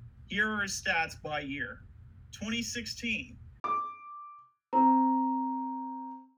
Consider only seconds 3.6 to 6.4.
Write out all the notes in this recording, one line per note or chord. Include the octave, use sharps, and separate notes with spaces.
D6
C4 A#5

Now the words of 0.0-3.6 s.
Here are his stats by year. 2016,